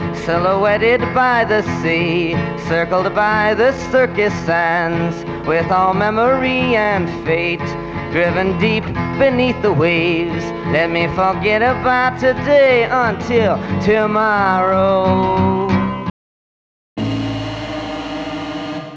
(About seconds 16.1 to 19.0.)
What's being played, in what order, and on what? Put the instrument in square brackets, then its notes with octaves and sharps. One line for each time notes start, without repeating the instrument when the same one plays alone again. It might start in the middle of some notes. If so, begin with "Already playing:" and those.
[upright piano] A1 [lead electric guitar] D3 D#4